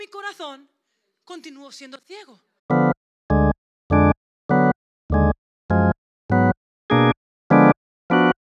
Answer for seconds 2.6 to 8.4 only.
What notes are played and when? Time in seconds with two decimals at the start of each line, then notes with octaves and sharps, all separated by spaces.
2.70 D3 F3 B3
3.30 D2 D3 G#3
3.90 F2 D3 G#3 D4
4.50 D3 F#3 B3
5.10 D#2 D3 G#3
5.70 F#2 F3 G#3
6.30 G#2 F#3 B3
6.90 B2 A#3 D4 G#4
7.50 D3 F3 G#3 B3 D4
8.10 F3 B3 D4 F#4